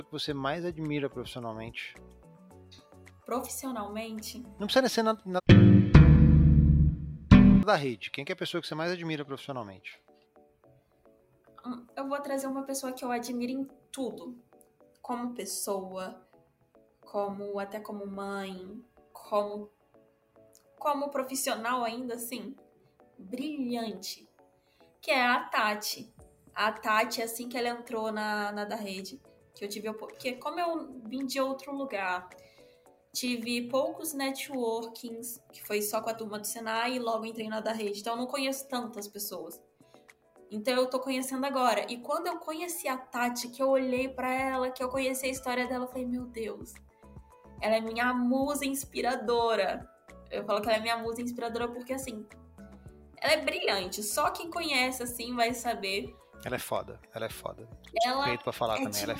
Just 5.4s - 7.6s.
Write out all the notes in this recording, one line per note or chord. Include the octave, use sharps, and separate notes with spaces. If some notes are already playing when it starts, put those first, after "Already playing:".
G2 A#2 F3
F1 D2 D#3 E3
E1 G3 B3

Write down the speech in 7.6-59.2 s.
da rede. Quem que é a pessoa que você mais admira profissionalmente? Eu vou trazer uma pessoa que eu admiro em tudo. Como pessoa, como até como mãe, como como profissional ainda assim, brilhante, que é a Tati. A Tati, assim que ela entrou na, na da rede, que eu tive porque como eu vim de outro lugar, tive poucos networkings, que foi só com a turma do Senai e logo entrei na da rede, então eu não conheço tantas pessoas. Então eu tô conhecendo agora. E quando eu conheci a Tati, que eu olhei para ela, que eu conheci a história dela, eu falei, meu Deus, ela é minha musa inspiradora. Eu falo que ela é minha musa inspiradora porque assim, ela é brilhante. Só quem conhece assim vai saber. Ela é foda, ela é foda. Ela Feito pra falar é também, demais.